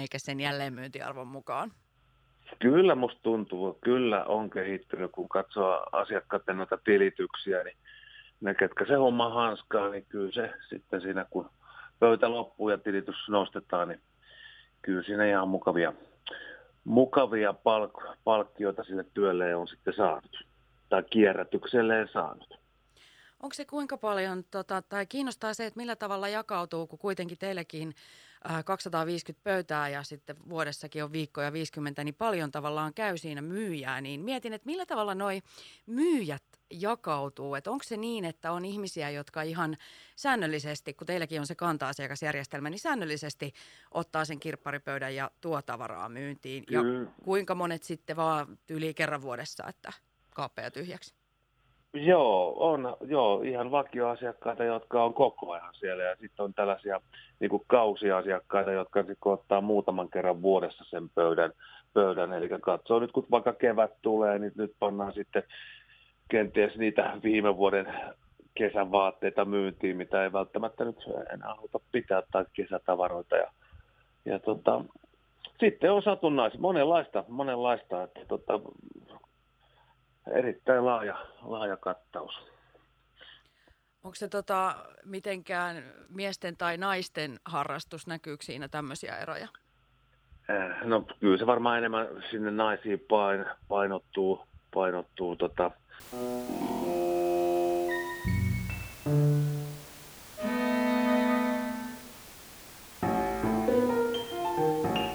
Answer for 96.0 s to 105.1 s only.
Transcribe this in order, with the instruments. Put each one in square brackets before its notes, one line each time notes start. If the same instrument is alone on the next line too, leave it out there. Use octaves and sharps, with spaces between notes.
[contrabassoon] B2
F1
E1
F2
[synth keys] B5 A#6
A#1 F#2 C#7
[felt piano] E7
D3
[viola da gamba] A3 B3 [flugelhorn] D#5
[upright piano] A1
A2
B3
A#4
G7
F4
A5
D#3
A1
F7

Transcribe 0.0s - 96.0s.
eikä sen jälleenmyyntiarvon mukaan? Kyllä musta tuntuu, kyllä on kehittynyt, kun katsoo asiakkaiden noita tilityksiä, niin ne, ketkä se homma hanskaa, niin kyllä se sitten siinä, kun pöytä loppuu ja tilitys nostetaan, niin kyllä siinä ihan mukavia, mukavia palk- palkkioita sille työlle on sitten saanut. Tai kierrätykselleen saanut. Onko se kuinka paljon, tota, tai kiinnostaa se, että millä tavalla jakautuu, kun kuitenkin teillekin 250 pöytää ja sitten vuodessakin on viikkoja 50, niin paljon tavallaan käy siinä myyjää, niin mietin, että millä tavalla noi myyjät jakautuu, että onko se niin, että on ihmisiä, jotka ihan säännöllisesti, kun teilläkin on se kanta-asiakasjärjestelmä, niin säännöllisesti ottaa sen kirpparipöydän ja tuo tavaraa myyntiin, ja kuinka monet sitten vaan yli kerran vuodessa, että kaappeja tyhjäksi? Joo, on joo, ihan vakioasiakkaita, jotka on koko ajan siellä ja sitten on tällaisia niin kuin kausiasiakkaita, jotka sitten ottaa muutaman kerran vuodessa sen pöydän. pöydän. Eli katsoo nyt, kun vaikka kevät tulee, niin nyt pannaan sitten kenties niitä viime vuoden kesän vaatteita myyntiin, mitä ei välttämättä nyt enää haluta pitää, tai kesätavaroita. Ja, ja tota, sitten on satunnaista, monenlaista, monenlaista että tota, erittäin laaja, laaja kattaus. Onko se tota, mitenkään miesten tai naisten harrastus, näkyykö siinä tämmöisiä eroja? Eh, no kyllä se varmaan enemmän sinne naisiin pain, painottuu, painottuu tota,